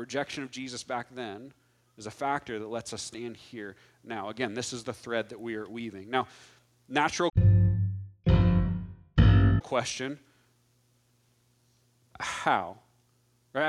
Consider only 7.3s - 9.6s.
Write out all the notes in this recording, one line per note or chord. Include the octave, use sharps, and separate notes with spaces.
A1 G2 F3
G1 F2 C3 F3
A1 G2 E3 A#3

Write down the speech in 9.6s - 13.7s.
question how? Right?